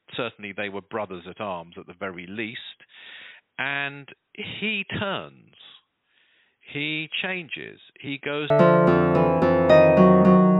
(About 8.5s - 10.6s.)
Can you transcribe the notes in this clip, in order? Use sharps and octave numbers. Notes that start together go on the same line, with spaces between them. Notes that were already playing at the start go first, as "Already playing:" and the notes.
Already playing: D3 E5
F3
F2
E3
F2
D#3 D#5
F#3
F#3